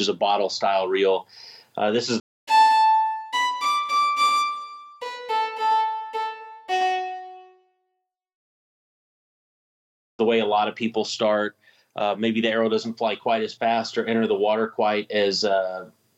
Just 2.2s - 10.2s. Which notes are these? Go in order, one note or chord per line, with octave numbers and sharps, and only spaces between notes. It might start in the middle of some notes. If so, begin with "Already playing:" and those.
A5
B5
D6
D6
D6
B4
A4
A4
A4
F#4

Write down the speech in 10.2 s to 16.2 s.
the way a lot of people start. Maybe the arrow doesn't fly quite as fast or enter the water quite as